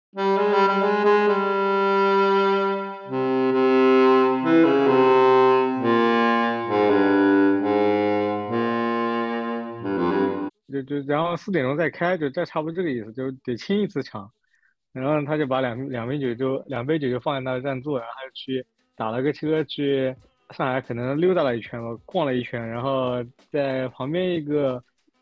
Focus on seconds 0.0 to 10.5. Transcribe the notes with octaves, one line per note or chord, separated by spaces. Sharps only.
G3
G#3
G3
G3
G#3
G#3
G3
C3
C3
E3
C#3
C3
A#2
G#2
G2
G#2
A#2
G2
F2
G2